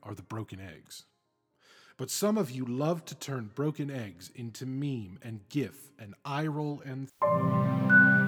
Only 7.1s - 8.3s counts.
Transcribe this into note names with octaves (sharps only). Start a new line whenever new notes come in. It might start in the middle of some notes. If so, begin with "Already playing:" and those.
A2 C3 E3 F3 G3 D5 C6
F#6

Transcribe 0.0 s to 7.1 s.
are the broken eggs. But some of you love to turn broken eggs into meme and GIF and eye roll and